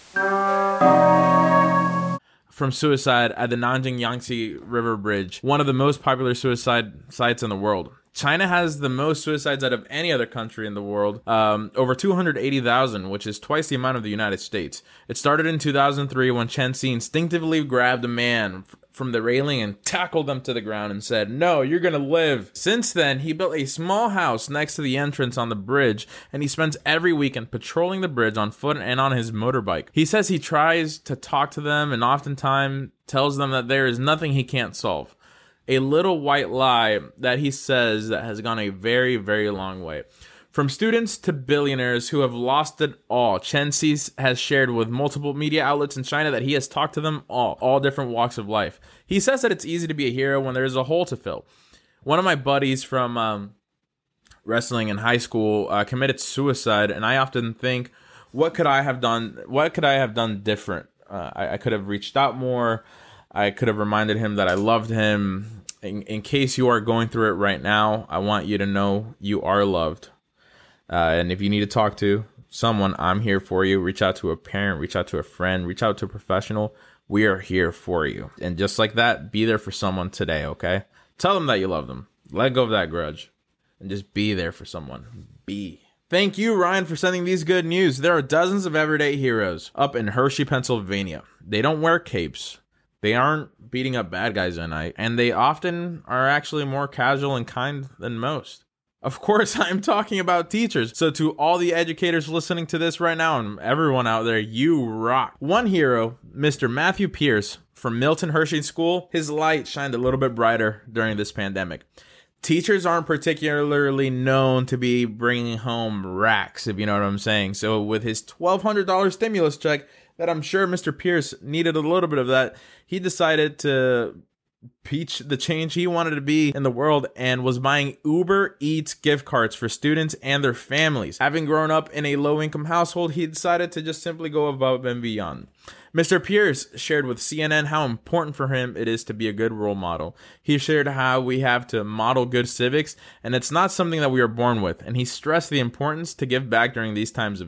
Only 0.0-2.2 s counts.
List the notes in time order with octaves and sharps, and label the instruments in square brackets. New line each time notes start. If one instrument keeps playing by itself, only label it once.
[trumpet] G3 [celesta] G6
[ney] C#5
[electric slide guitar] F2 C3 [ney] D#4 [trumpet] C#5 [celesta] D5 F#5 D#6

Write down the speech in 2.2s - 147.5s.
from suicide at the Nanjing Yangtze River Bridge, one of the most popular suicide sites in the world. China has the most suicides out of any other country in the world, um, over 280,000, which is twice the amount of the United States. It started in 2003 when Chen Si instinctively grabbed a man from the railing and tackled them to the ground and said, No, you're gonna live. Since then, he built a small house next to the entrance on the bridge, and he spends every weekend patrolling the bridge on foot and on his motorbike. He says he tries to talk to them and oftentimes tells them that there is nothing he can't solve a little white lie that he says that has gone a very, very long way. From students to billionaires who have lost it all, Chen Si has shared with multiple media outlets in China that he has talked to them all, all different walks of life. He says that it's easy to be a hero when there's a hole to fill. One of my buddies from um, wrestling in high school uh, committed suicide, and I often think, what could I have done? What could I have done different? Uh, I, I could have reached out more. I could have reminded him that I loved him. In, in case you are going through it right now, I want you to know you are loved. Uh, and if you need to talk to someone, I'm here for you. Reach out to a parent, reach out to a friend, reach out to a professional. We are here for you. And just like that, be there for someone today, okay? Tell them that you love them. Let go of that grudge and just be there for someone. Be. Thank you, Ryan, for sending these good news. There are dozens of everyday heroes up in Hershey, Pennsylvania. They don't wear capes. They aren't beating up bad guys at night, and they often are actually more casual and kind than most. Of course, I'm talking about teachers. So, to all the educators listening to this right now and everyone out there, you rock. One hero, Mr. Matthew Pierce from Milton Hershey School, his light shined a little bit brighter during this pandemic. Teachers aren't particularly known to be bringing home racks, if you know what I'm saying. So, with his $1,200 stimulus check, that I'm sure Mr. Pierce needed a little bit of that. He decided to peach the change he wanted to be in the world and was buying Uber Eats gift cards for students and their families. Having grown up in a low income household, he decided to just simply go above and beyond. Mr. Pierce shared with CNN how important for him it is to be a good role model. He shared how we have to model good civics, and it's not something that we are born with, and he stressed the importance to give back during these times of